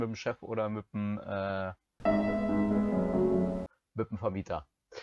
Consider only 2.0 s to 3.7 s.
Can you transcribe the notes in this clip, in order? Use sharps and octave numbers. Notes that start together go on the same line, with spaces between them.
G#2 E5
G#3 B3
G#2
G#3 B3
F#2
C#3 F#3 A3
F#2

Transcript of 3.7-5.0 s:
mit dem Vermieter.